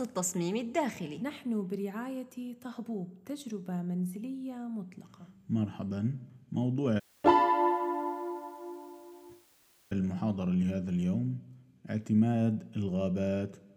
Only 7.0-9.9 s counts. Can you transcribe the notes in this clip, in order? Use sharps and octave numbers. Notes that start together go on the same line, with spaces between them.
D4 F4 A5 B5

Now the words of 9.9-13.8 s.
المحاضرة لهذا اليوم اعتماد الغابات